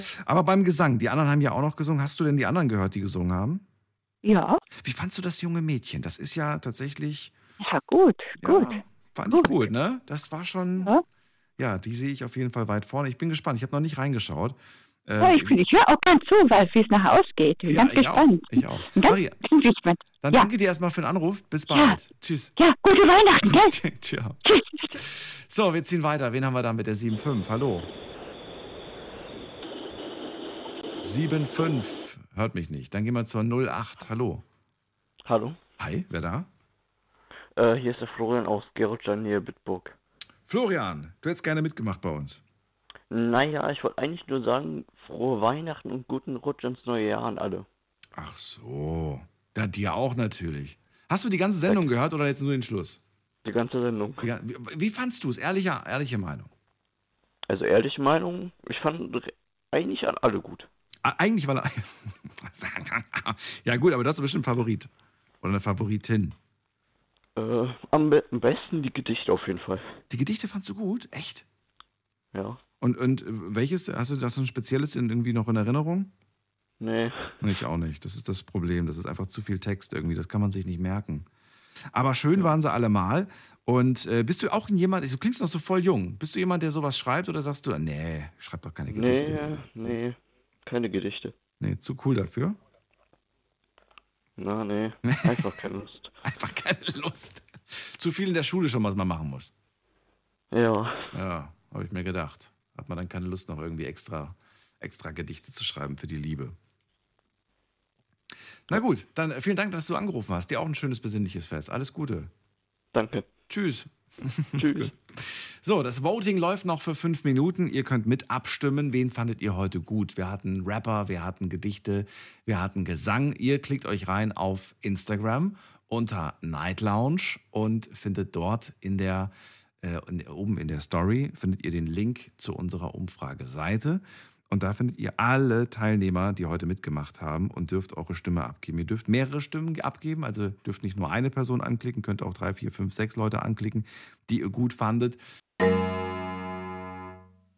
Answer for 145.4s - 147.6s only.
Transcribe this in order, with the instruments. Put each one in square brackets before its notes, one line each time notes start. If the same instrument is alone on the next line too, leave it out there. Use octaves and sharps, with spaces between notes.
[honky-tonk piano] F#2 [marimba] G#3 A#4 A#6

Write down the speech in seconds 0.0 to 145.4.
Aber beim Gesang, die anderen haben ja auch noch gesungen. Hast du denn die anderen gehört, die gesungen haben? Ja. Wie fandst du das junge Mädchen? Das ist ja tatsächlich. Ja, gut, gut. Fand ich gut, ne? Das war schon. Ja, die sehe ich auf jeden Fall weit vorne. Ich bin gespannt. Ich habe noch nicht reingeschaut. Äh, Ja, ich, ich höre auch gern zu, weil wie es nachher ausgeht. Bin Ja, ganz ich auch. gespannt. Ich auch. Ganz, Maria. bin gespannt. Dann ja. danke dir erstmal für den Anruf. Bis bald. Tschüss. Ja, gute Weihnachten, gell? Ciao. So, wir ziehen weiter. Wen haben wir da mit der 7.5? Hallo. 7.5. Hört mich nicht. Dann gehen wir zur 08. Hallo. Hallo. Hi, wer da? Äh, hier ist der Florian aus Gerolstein hier Bitburg. Florian, du hättest gerne mitgemacht bei uns. Naja, ich wollte eigentlich nur sagen, frohe Weihnachten und guten Rutsch ins neue Jahr an alle. Ach so. Ja, dir auch natürlich. Hast du die ganze Sendung gehört oder jetzt nur den Schluss? Die ganze Sendung. Ja, wie, wie fandst du es? Ehrliche, ehrliche Meinung. Also ehrliche Meinung, ich fand eigentlich an alle gut. Eigentlich war er. ja, gut, aber das ist bestimmt ein Favorit. Oder eine Favoritin. Äh, am, be am besten die Gedichte auf jeden Fall. Die Gedichte fandst du gut? Echt? Ja. Und, und äh, welches? Hast du das ein spezielles in, irgendwie noch in Erinnerung? Nee. Ich auch nicht. Das ist das Problem. Das ist einfach zu viel Text irgendwie. Das kann man sich nicht merken. Aber schön waren sie alle mal. Und äh, bist du auch jemand, du klingst noch so voll jung. Bist du jemand, der sowas schreibt oder sagst du, nee, ich schreib doch keine Gedichte? Nee, nee, keine Gedichte. Nee, zu cool dafür. Na, nee, einfach keine Lust. Einfach keine Lust. Zu viel in der Schule schon, was man machen muss. Ja. Ja, habe ich mir gedacht. Hat man dann keine Lust, noch irgendwie extra, extra Gedichte zu schreiben für die Liebe. Na gut, dann vielen Dank, dass du angerufen hast. Dir auch ein schönes besinnliches Fest. Alles Gute. Danke. Tschüss. Tschüss. So, das Voting läuft noch für fünf Minuten. Ihr könnt mit abstimmen. Wen fandet ihr heute gut? Wir hatten Rapper, wir hatten Gedichte, wir hatten Gesang. Ihr klickt euch rein auf Instagram unter Night Lounge und findet dort in der äh, in, oben in der Story findet ihr den Link zu unserer Umfrageseite. Und da findet ihr alle Teilnehmer, die heute mitgemacht haben und dürft eure Stimme abgeben. Ihr dürft mehrere Stimmen abgeben, also dürft nicht nur eine Person anklicken, könnt auch drei, vier, fünf, sechs Leute anklicken, die ihr gut fandet.